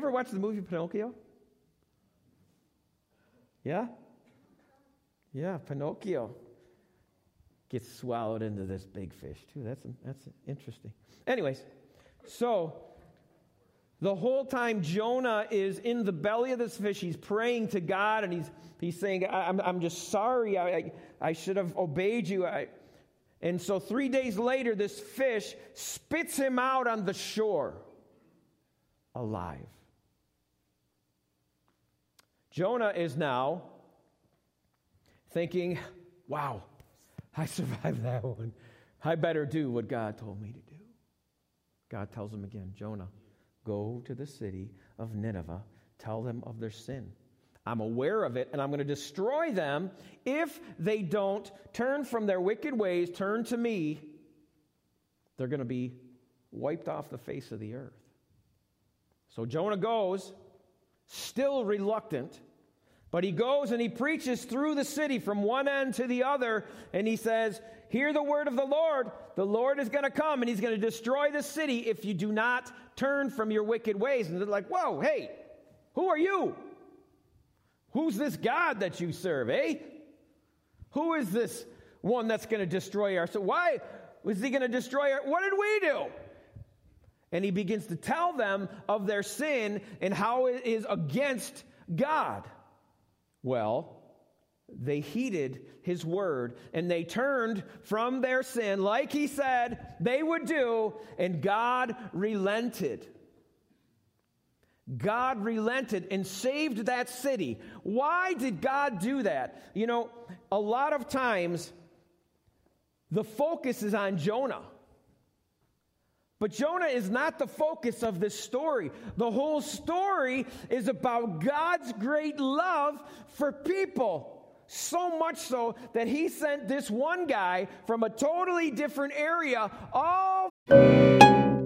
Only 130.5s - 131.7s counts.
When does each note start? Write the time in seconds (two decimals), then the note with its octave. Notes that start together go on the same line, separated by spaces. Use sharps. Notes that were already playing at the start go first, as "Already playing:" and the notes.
130.71 D#2 C3 G3 B4 C#5
131.21 C#2 G#5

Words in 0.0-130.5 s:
ever watch the movie Pinocchio? Yeah? Yeah, Pinocchio gets swallowed into this big fish, too. That's, that's interesting. Anyways, so the whole time Jonah is in the belly of this fish, he's praying to God and he's, he's saying, I'm, I'm just sorry. I, I, I should have obeyed you. I, and so three days later, this fish spits him out on the shore alive. Jonah is now thinking, wow, I survived that one. I better do what God told me to do. God tells him again, Jonah, go to the city of Nineveh, tell them of their sin. I'm aware of it, and I'm going to destroy them if they don't turn from their wicked ways, turn to me. They're going to be wiped off the face of the earth. So Jonah goes, still reluctant. But he goes and he preaches through the city from one end to the other, and he says, Hear the word of the Lord. The Lord is going to come and he's going to destroy the city if you do not turn from your wicked ways. And they're like, Whoa, hey, who are you? Who's this God that you serve, eh? Who is this one that's going to destroy our? So why was he going to destroy our? What did we do? And he begins to tell them of their sin and how it is against God. Well, they heeded his word and they turned from their sin like he said they would do, and God relented. God relented and saved that city. Why did God do that? You know, a lot of times the focus is on Jonah. But Jonah is not the focus of this story. The whole story is about God's great love for people. So much so that he sent this one guy from a totally different area all